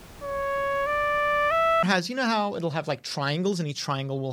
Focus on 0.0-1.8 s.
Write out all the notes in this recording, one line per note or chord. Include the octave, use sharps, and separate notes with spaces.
C#5
D5
E5